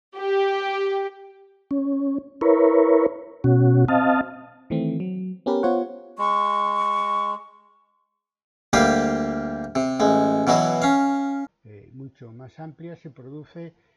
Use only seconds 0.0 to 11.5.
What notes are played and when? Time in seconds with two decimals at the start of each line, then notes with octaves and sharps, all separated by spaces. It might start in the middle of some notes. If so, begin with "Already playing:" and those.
0.15 G4
1.71 C#4
2.41 E4 A#4 B4 C#5
3.44 B2 C#4 F#4
3.88 C4 D#5 F5 A5
4.70 D#3 E3 A3 C4
5.00 F#3
5.46 B3 C#4 G4 A#4 B4
5.63 B3 F4 C5 C#5 F#5
6.19 G#3 C#6
8.73 D2 G3 A#3 G4 F5 D#6
9.75 C3
10.00 A1 G#3
10.47 B2 E3 F#3 F#4
10.82 C#4 F5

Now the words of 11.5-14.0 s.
eh, mucho más amplia, se produce